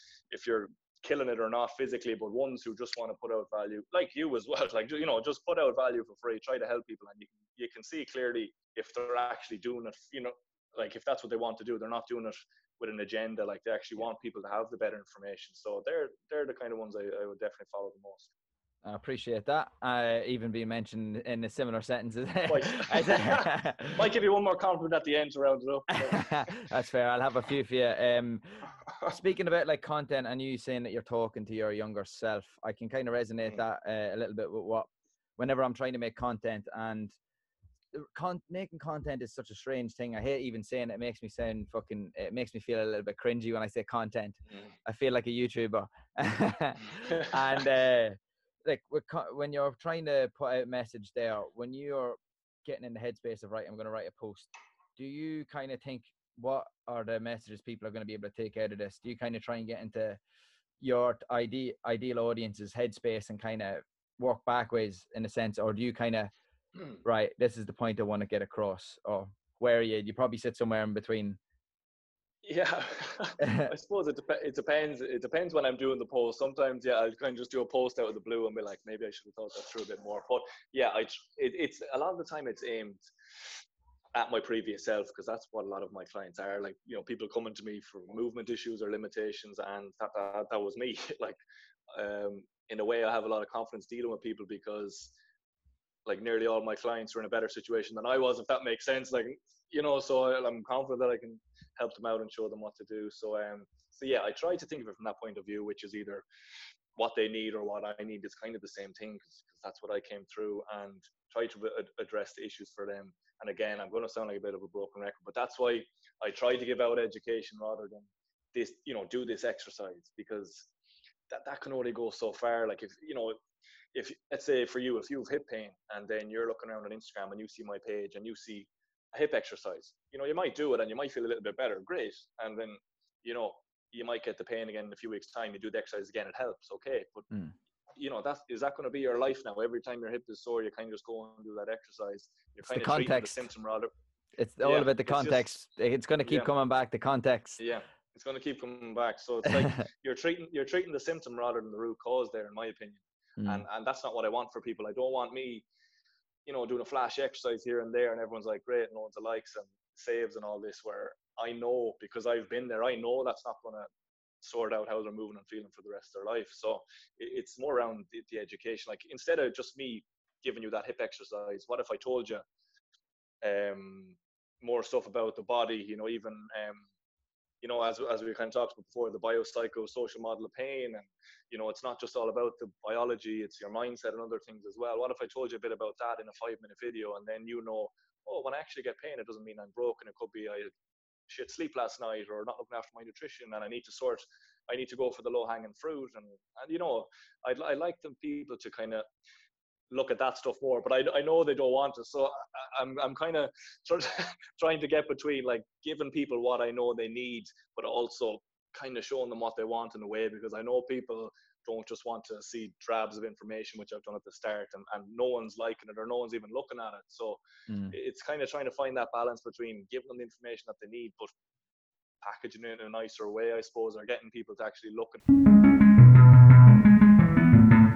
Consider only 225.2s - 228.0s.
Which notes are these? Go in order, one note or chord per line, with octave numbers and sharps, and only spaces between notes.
C#4
G#3
C#4
G#3
B2
B2
B2
B2
G#3
G#3
G#3
E3
B3
A2
A2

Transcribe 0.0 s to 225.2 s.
if you're killing it or not physically, but ones who just want to put out value, like you as well. Like you know, just put out value for free. Try to help people, and you you can see clearly if they're actually doing it. You know, like if that's what they want to do, they're not doing it with an agenda. Like they actually want people to have the better information. So they're they're the kind of ones I, I would definitely follow the most. I appreciate that. Uh, even being mentioned in a similar sentences. Might, give you one more compliment at the end to round it up. That's fair. I'll have a few for you. Um, speaking about like content and you saying that you're talking to your younger self, I can kind of resonate mm. that uh, a little bit with what whenever I'm trying to make content and con- making content is such a strange thing. I hate even saying it. it. makes me sound fucking. It makes me feel a little bit cringy when I say content. Mm. I feel like a YouTuber. and uh, like when you're trying to put out a message there, when you're getting in the headspace of right, I'm going to write a post. Do you kind of think what are the messages people are going to be able to take out of this? Do you kind of try and get into your ideal ideal audience's headspace and kind of work backwards in a sense, or do you kind of Hmm. right, this is the point I want to get across? Or where are you? You probably sit somewhere in between. Yeah, I suppose it, dep- it depends. It depends when I'm doing the post. Sometimes, yeah, I'll kind of just do a post out of the blue and be like, maybe I should have thought that through a bit more. But yeah, I it, it's a lot of the time it's aimed at my previous self because that's what a lot of my clients are. Like, you know, people coming to me for movement issues or limitations, and that that, that was me. like, um, in a way, I have a lot of confidence dealing with people because like nearly all my clients are in a better situation than I was, if that makes sense. Like, you know, so I'm confident that I can help them out and show them what to do. So, um, so yeah, I try to think of it from that point of view, which is either what they need or what I need is kind of the same thing because that's what I came through and try to address the issues for them. And again, I'm going to sound like a bit of a broken record, but that's why I try to give out education rather than this, you know, do this exercise because that, that can only go so far. Like if, you know, if let's say for you, if you have hip pain and then you're looking around on Instagram and you see my page and you see a hip exercise, you know, you might do it and you might feel a little bit better. Great. And then, you know, you might get the pain again in a few weeks' time. You do the exercise again, it helps. Okay. But mm. you know, that's is that going to be your life now? Every time your hip is sore, you kind of just go and do that exercise. You're kind of treating the symptom rather. It's all yeah, about the context. It's, just, it's going to keep yeah. coming back. The context. Yeah, it's going to keep coming back. So it's like you're treating you're treating the symptom rather than the root cause. There, in my opinion mm. and and that's not what I want for people. I don't want me, you know, doing a flash exercise here and there, and everyone's like, great, no one's likes and saves and all this. Where I know because I've been there, I know that's not going to sort out how they're moving and feeling for the rest of their life. So it's more around the, the education. Like instead of just me giving you that hip exercise, what if I told you um, more stuff about the body? You know, even um, you know, as as we kind of talked about before, the biopsychosocial model of pain, and you know, it's not just all about the biology; it's your mindset and other things as well. What if I told you a bit about that in a five-minute video, and then you know, oh, when I actually get pain, it doesn't mean I'm broken. It could be I shit sleep last night, or not looking after my nutrition, and I need to sort. I need to go for the low-hanging fruit, and and you know, I'd I like them people to kind of look at that stuff more. But I, I know they don't want to, so I, am I'm, I'm kind of trying to get between like giving people what I know they need, but also kind of showing them what they want in a way because I know people don't just want to see drabs of information, which I've done at the start, and, and no one's liking it or no one's even looking at it. So mm. it's kind of trying to find that balance between giving them the information that they need, but packaging it in a nicer way, I suppose, or getting people to actually look at